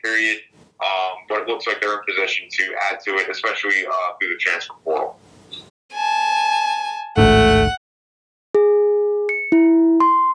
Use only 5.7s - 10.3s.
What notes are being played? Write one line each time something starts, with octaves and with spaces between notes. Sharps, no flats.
G#5 A5
A1 D2 G#2 A3 F#5
G#4
C#7
E4
C6